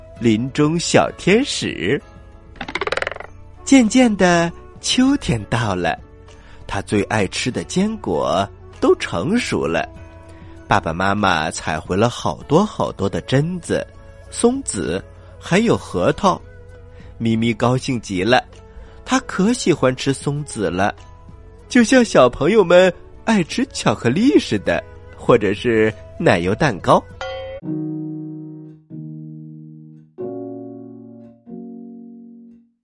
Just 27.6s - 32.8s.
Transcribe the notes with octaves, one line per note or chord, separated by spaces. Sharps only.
D#3 F#3 D#4 F#4
D#3 A#3 D#4
A#2 A#3 C#4 F#4
F#3 A#3 C#4